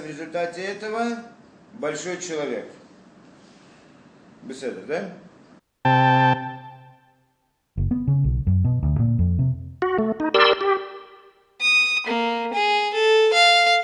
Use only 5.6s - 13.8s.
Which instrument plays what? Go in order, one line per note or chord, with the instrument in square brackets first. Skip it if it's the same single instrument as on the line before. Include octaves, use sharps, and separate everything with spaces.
[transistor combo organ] C3 G5 A5
[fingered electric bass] F#1
B3
C#3
B1
F#2
B2
D2
A#2
F2
C3
[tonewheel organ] F#4
A3
D#4
G4 A#4 D5 C6 E6
G4
[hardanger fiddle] D#6
A#3
G#4
A4
F5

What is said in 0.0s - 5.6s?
в результате этого большой человек. Беседа, да?